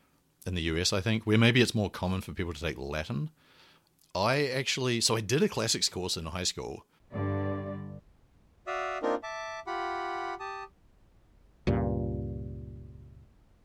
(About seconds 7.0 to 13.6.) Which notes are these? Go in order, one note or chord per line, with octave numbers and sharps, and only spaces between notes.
G2 D3 G3 D5
F#4 D5 E5 F5 D#6 E6
A#3 C4 D4 D#4 F4 A#4
E5 A5 D6
F4 G4 F#5 B5
G4 A5 D#6
C#2 G2 A#2